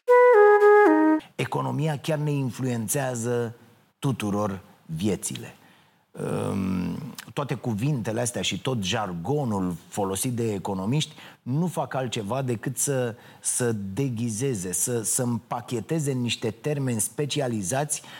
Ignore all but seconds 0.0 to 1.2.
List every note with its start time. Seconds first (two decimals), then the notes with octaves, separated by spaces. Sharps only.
0.08 B4
0.34 G#4
0.60 G#4
0.87 D#4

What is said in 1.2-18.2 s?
economia chiar ne influențează tuturor viețile. Ehm, toate cuvintele astea și tot jargonul folosit de economiști nu fac altceva decât să, să deghizeze, să, să împacheteze în niște termeni specializați